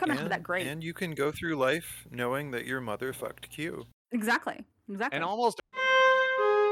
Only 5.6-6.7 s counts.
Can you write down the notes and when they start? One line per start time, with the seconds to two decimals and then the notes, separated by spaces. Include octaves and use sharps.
5.75 C5
6.38 G#4